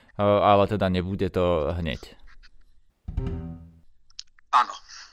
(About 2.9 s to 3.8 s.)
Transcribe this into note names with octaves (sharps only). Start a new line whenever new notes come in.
D3
C3
E2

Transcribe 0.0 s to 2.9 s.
e, ale teda nebude to hneď.